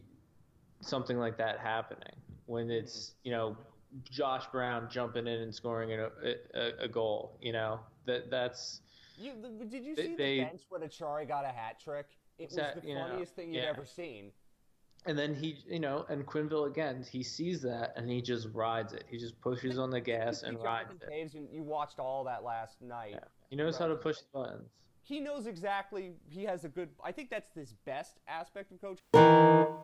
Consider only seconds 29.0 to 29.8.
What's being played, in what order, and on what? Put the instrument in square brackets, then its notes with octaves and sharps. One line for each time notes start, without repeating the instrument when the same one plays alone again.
[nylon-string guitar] D#3 E3 A#4